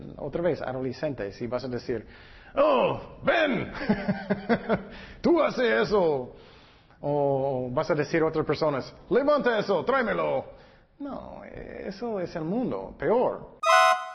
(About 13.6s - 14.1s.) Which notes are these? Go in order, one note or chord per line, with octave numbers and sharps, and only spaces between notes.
E5 F#5 C6 D#6